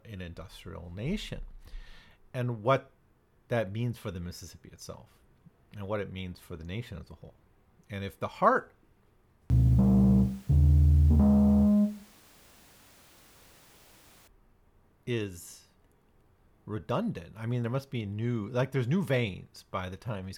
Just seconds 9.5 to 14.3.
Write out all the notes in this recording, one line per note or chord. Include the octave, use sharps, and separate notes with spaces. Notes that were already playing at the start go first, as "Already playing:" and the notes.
Already playing: C#2 B2
G3
D#2 C#3
A#3
G#3